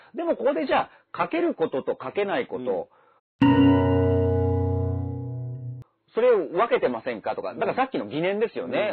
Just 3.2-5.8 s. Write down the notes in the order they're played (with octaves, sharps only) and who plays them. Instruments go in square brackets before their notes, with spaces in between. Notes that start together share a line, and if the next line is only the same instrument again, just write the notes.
[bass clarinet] F#2 [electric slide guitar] B2 B4 A#5 [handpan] C#4